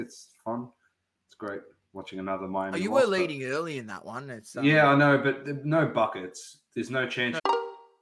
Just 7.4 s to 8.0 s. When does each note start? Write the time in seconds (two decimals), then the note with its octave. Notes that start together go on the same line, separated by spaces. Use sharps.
7.45 G4
7.49 A#5
7.53 A#4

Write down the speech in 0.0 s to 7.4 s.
It's fun. It's great watching another Miami. Oh, you loss, were leading early in that one. It's um, yeah, I know, but no buckets. There's no chance No